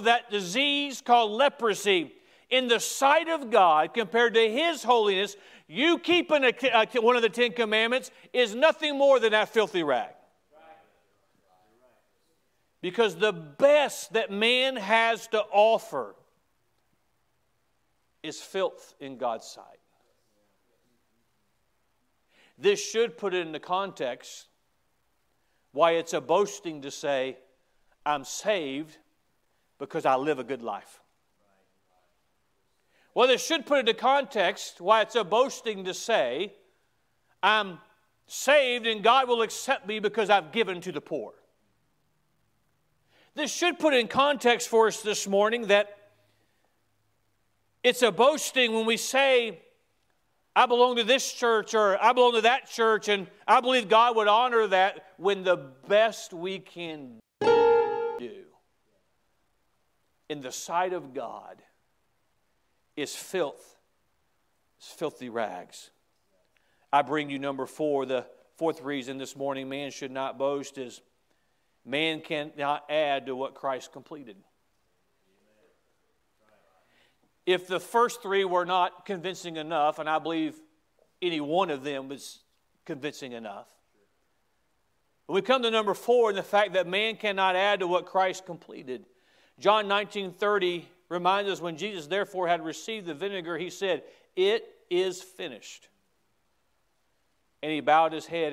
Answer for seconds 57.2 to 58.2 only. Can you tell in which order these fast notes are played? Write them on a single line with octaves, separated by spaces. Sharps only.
G#4 A5 A#4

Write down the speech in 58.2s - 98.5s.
do in the sight of God is filth it's filthy rags. I bring you number four. The fourth reason this morning man should not boast is man cannot add to what Christ completed. If the first three were not convincing enough, and I believe any one of them was convincing enough, we come to number four and the fact that man cannot add to what Christ completed, John 19 30 reminds us when Jesus therefore had received the vinegar, he said, it is finished. And he bowed his head